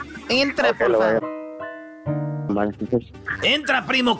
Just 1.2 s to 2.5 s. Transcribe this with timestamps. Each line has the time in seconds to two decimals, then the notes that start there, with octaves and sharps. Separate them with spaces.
1.21 D#4 B4 D#5 C6 E6
1.60 E5 C6 F#6 A6
2.06 D3 A#3 D#4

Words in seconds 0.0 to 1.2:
Entra, por lo voy a favor.